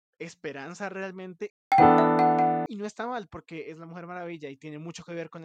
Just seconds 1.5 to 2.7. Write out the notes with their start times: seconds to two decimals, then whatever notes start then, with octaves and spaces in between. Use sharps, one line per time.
1.72 G5
1.78 E3 B3 D4 A4 F#5
1.98 E5
2.19 F#5
2.39 F#5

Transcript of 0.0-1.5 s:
esperanza realmente.